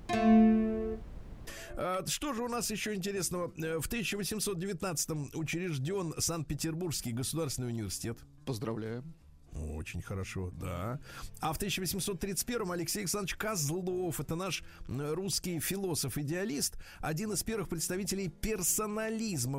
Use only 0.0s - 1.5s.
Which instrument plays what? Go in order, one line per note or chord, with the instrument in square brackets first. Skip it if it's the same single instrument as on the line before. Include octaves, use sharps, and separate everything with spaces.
[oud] A3 F4